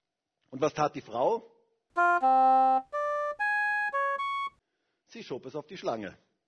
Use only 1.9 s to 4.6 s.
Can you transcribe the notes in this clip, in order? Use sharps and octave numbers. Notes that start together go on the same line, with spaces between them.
F4
C4
D5
G#5
C#5
C#6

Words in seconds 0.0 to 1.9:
Und was tat die Frau?